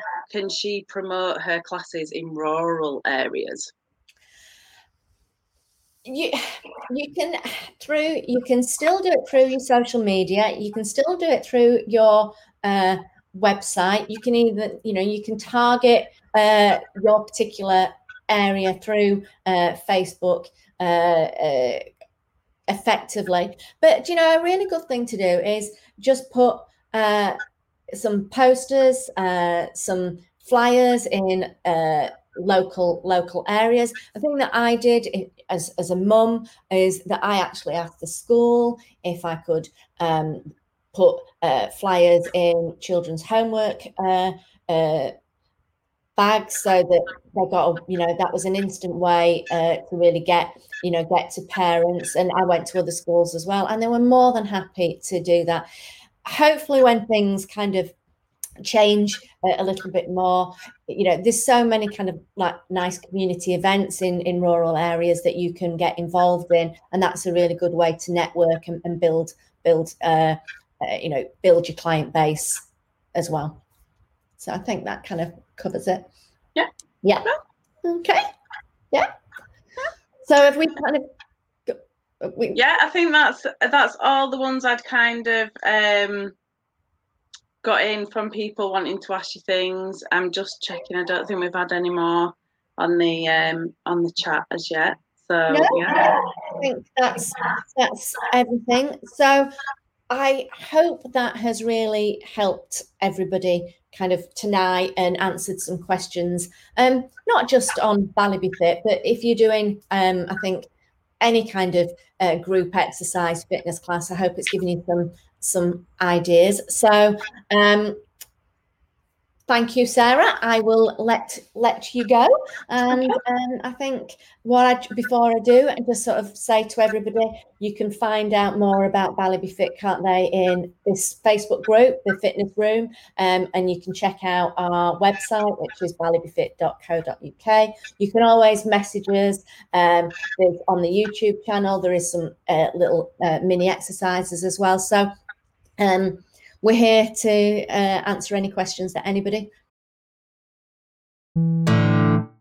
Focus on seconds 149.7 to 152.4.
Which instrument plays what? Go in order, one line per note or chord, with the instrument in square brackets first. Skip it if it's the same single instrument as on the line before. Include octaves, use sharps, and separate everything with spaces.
[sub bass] E3
[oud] A2 D3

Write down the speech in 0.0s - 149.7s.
yeah. can she promote her classes in rural areas? You you can through you can still do it through your social media you can still do it through your uh, website. You can even, you know, you can target uh, your particular area through uh, Facebook uh, uh, effectively. But you know, a really good thing to do is just put uh, some posters, some flyers in local local areas. The thing that I did as, as a mum is that I actually asked the school if I could um, put uh, flyers in children's homework uh, uh, bags so that they got, you know, that was an instant way uh, to really get, you know, get to parents. And I went to other schools as well, and they were more than happy to do that. Hopefully, when things kind of change a, a, little bit more you know there's so many kind of like nice community events in in rural areas that you can get involved in and that's a really good way to network and, and build build uh, uh, you know, build your client base as well. So I think that kind of covers it. Yeah. Yeah. Okay. Yeah. So if we kind of we, yeah, I think that's that's all the ones I'd kind of um, got in from people wanting to ask you things. I'm just checking. I don't think we've had any more on the um, on the chat as yet. So no, yeah, I think that's that's everything. So I hope that has really helped everybody kind of tonight and answered some questions. Um, not just on Ballet Befit, but if you're doing, um, I think any kind of uh, group exercise fitness class, I hope it's given you some some ideas. So um, thank you, Sarah. I will let let you go. And um, I think what I before I do, and just sort of say to everybody, you can find out more about Ballet Befit, can't they, in this Facebook group, the Fitness Room, um, and you can check out our website, which is balletbefit.co.uk. You can always message us. Um, on the YouTube channel, there is some uh, little uh, mini exercises as well. So. Um, we're here to uh, answer any questions that anybody